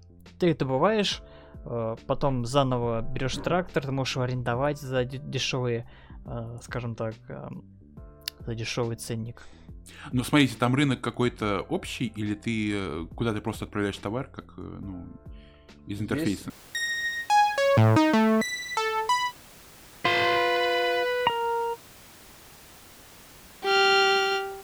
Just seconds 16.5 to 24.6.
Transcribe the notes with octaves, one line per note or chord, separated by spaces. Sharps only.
A#6
G#5
C#5
A2
D#4
A3
B6
A4
B5
F4 B4 C6
A#4 A#5
G4 F6